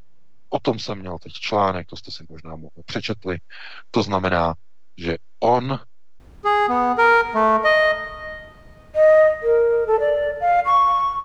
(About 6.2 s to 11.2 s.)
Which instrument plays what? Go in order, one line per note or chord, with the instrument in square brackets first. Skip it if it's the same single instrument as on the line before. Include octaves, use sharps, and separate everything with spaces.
[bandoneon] G#4
B3
A#4
A3
D#5
[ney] D#5
A#4
A4
D5
F5
C#6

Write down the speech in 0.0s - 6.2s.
O tom jsem měl teď článek, to jste si možná přečetli. To znamená, že on